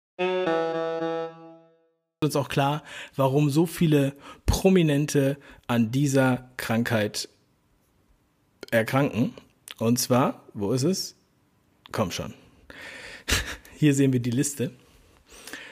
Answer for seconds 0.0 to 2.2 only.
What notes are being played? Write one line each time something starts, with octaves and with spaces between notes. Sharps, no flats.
F#3
E3
E3
E3